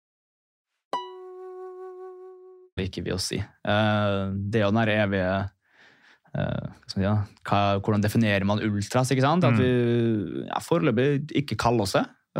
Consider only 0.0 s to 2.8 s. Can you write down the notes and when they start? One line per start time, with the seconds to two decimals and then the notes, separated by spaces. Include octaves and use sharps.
0.93 F#4 B5